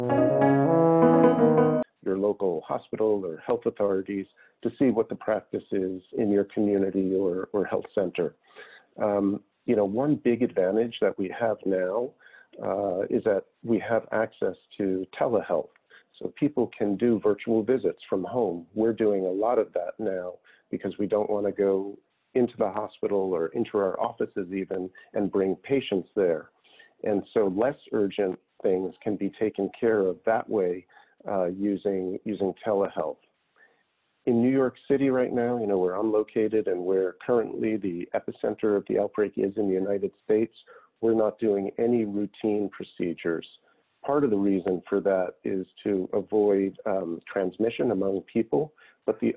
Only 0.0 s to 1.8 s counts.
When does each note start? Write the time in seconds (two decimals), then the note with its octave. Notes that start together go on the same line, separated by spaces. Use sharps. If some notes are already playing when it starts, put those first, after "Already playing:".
Already playing: B2
0.09 C#4
0.17 D#4
0.30 C#3
0.41 C#4
0.66 E3
1.02 B3
1.13 C#4
1.23 B3
1.38 D#3 A#3
1.58 B3